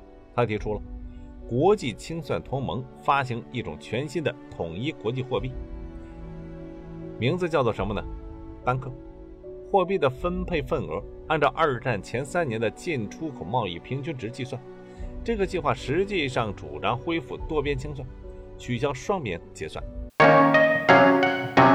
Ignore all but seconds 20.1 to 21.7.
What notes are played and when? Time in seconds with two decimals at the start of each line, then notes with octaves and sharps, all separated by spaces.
20.20 D#3 A#3 C#4 C#5
20.54 D#5
20.89 C3 F#3 C#4 F5
21.23 F#5
21.57 C3 F#3 C#4 G#5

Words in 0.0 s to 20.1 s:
他提出了国际清算同盟发行一种全新的统一国际货币，名字叫做什么呢？班克。货币的分配份额按照二战前三年的进出口贸易平均值计算。这个计划实际上主张恢复多边清算，取消双边结算，